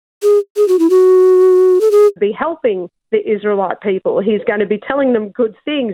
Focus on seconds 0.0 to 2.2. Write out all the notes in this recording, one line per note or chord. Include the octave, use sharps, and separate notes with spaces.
G#4
G#4
F#4
E4
F#4
A4
G#4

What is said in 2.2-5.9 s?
be helping the Israelite people. He's going to be telling them good things.